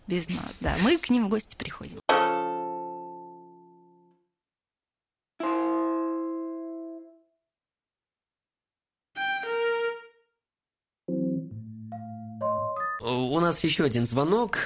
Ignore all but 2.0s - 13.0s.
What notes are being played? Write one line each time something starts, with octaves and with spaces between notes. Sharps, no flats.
C#3 F3 A4
E4 C5
G5
A#4
E3 F#3 C4
A2
F5
C#5 D#5 C6
D#6 A6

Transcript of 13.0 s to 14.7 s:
У нас еще один звонок.